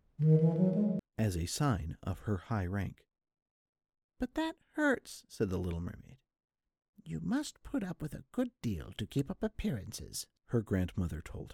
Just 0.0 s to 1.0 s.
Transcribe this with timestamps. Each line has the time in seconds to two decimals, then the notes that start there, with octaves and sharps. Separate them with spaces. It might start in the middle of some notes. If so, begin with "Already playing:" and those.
0.19 D3
0.23 D#3
0.40 E3
0.57 F#3
0.74 G#3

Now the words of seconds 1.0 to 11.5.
as a sign of her high rank. But that hurts, said the little mermaid. You must put up with a good deal to keep up appearances, her grandmother told